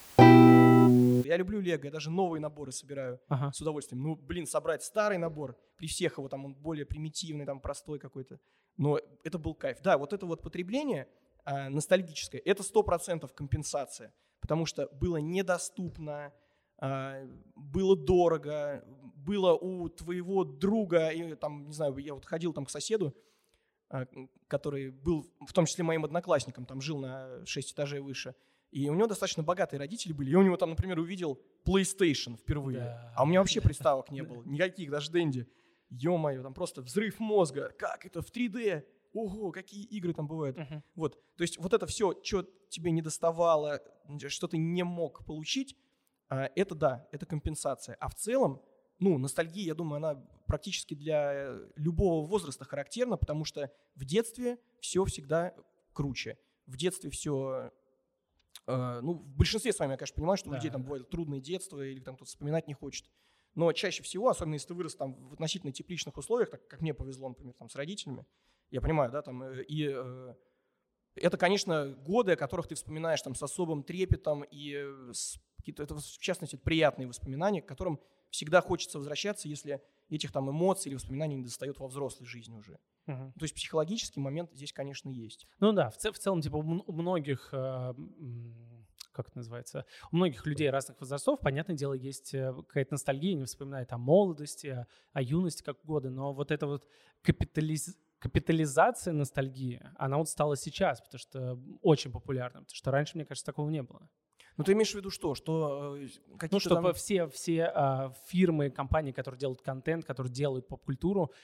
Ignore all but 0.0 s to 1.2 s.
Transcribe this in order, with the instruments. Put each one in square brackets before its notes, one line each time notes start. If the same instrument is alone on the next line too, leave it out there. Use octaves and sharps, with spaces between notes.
[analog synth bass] B2 [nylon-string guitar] E4 G4 G5